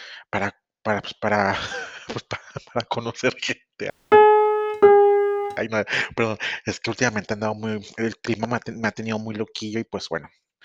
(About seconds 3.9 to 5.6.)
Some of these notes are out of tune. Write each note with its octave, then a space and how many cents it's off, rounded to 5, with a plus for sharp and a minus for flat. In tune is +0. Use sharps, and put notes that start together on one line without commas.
G#4 +35
G#4 -40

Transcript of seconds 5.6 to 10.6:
Ay, no, perdón, es que últimamente he andado muy, el clima me ha, tenido muy loquillo y pues bueno,